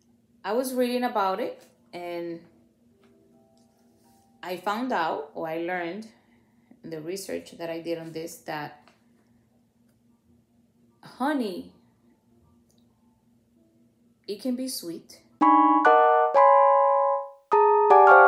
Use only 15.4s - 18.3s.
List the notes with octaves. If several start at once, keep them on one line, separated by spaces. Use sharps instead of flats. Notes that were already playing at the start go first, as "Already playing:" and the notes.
D4 D#4 G#5 B5 C#6
A#4 D#5 F#5 A5 D6 F#6
C#5 G#5 B5 C6
G#4 A5 A#5 D#6
G4 D5 F#5 G#5 A5 D6
C5 F5 G5 C#6 F6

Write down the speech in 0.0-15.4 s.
I was reading about it and I found out or I learned in the research that I did on this that honey it can be sweet,